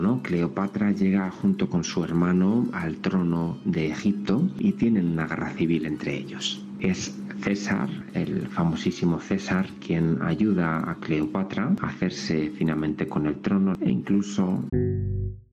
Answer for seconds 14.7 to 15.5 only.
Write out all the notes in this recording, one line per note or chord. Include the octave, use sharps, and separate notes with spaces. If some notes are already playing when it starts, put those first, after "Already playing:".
G1 B2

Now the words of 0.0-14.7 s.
¿no? Cleopatra llega junto con su hermano al trono de Egipto y tienen una guerra civil entre ellos. César, el famosísimo César, quien ayuda a Cleopatra a hacerse finalmente con el trono e incluso